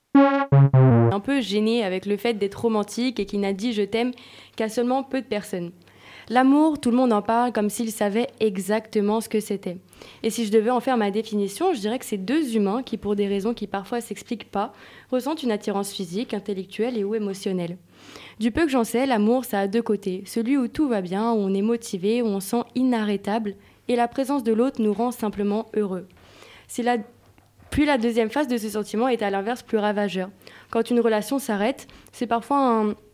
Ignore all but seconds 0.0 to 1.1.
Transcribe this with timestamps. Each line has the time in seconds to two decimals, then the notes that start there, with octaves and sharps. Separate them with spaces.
0.15 C#4
0.52 C#3
0.73 C3
0.91 A#2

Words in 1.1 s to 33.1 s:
un peu gênée avec le fait d'être romantique et qui n'a dit je t'aime qu'à seulement peu de personnes. L'amour, tout le monde en parle comme s'il savait exactement ce que c'était. Et si je devais en faire ma définition, je dirais que c'est deux humains qui, pour des raisons qui parfois s'expliquent pas, ressentent une attirance physique, intellectuelle et ou émotionnelle. Du peu que j'en sais, l'amour, ça a deux côtés. Celui où tout va bien, où on est motivé, où on sent inarrêtable, et la présence de l'autre nous rend simplement heureux. C'est la puis la deuxième phase de ce sentiment est à l'inverse plus ravageur. Quand une relation s'arrête, c'est parfois